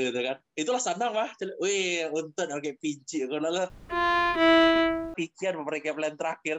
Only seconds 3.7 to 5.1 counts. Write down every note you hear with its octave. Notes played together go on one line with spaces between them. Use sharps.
F4
E4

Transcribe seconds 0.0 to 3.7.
itu kan. Itulah sana mah wih untuk oke pinci kalau lah